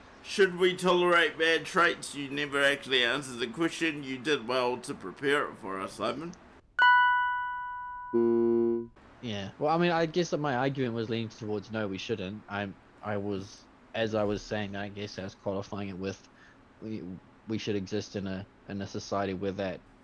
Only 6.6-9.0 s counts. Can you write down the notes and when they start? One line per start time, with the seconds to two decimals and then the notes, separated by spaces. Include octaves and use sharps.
6.79 B5 F#6
8.14 A#2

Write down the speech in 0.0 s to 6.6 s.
should we tolerate bad traits? You never actually answered the question. You did well to prepare it for us, Simon.